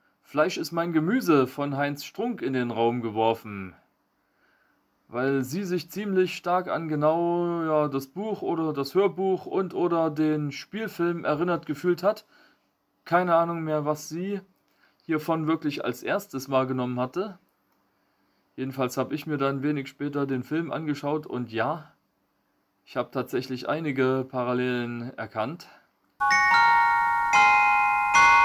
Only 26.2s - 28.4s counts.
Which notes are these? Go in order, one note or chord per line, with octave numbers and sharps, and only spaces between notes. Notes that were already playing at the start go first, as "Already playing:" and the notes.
Already playing: G#5 C#6 F#6
A#6 C#7
A#5 F6
G#5 C6 F6 C7 D#7
A#5 C#6 F#6 C7 D#7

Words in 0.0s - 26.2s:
Fleisch ist mein Gemüse von Heinz Strunk in den Raum geworfen. Weil sie sich ziemlich stark an genau ja, das Buch oder das Hörbuch und oder den Spielfilm erinnert gefühlt hat. Keine Ahnung mehr, was sie hiervon wirklich als erstes wahrgenommen hatte. Jedenfalls habe ich mir dann wenig später den Film angeschaut und ja, ich habe tatsächlich einige Parallelen erkannt.